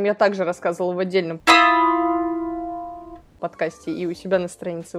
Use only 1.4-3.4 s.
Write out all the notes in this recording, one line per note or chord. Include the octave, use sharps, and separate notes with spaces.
E4 F4 B5 D#6